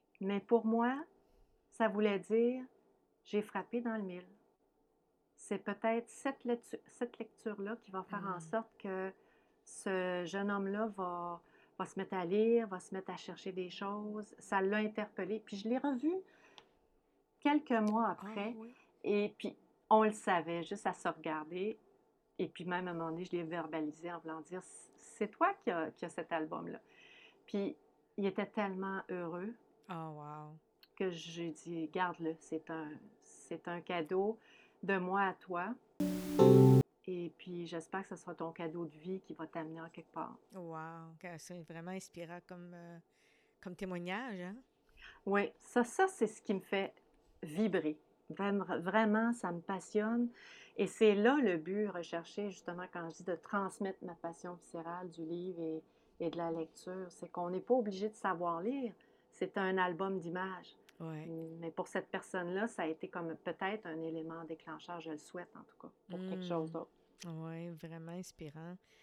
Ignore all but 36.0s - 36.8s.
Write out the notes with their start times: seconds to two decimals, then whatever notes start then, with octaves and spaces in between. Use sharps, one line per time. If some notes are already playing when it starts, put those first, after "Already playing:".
Already playing: F#3 D4
36.39 C3 G3 C4 F#4 A4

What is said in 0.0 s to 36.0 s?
Mais pour moi, ça voulait dire j'ai frappé dans le mille. C'est peut-être cette, lecture, là qui va faire en hmm. sorte que ce jeune homme-là va, va se mettre à lire, va se mettre à chercher des choses. Ça l'a interpellé. Puis je l'ai revu quelques mois ah après. Et puis, on le savait, juste à se regarder. Et puis même à un moment donné, je l'ai verbalisé en voulant dire, c'est toi qui as, cet album-là. Puis il était tellement heureux. Oh, wow. Que j'ai dit, garde-le, c'est un, c'est un cadeau de moi à toi.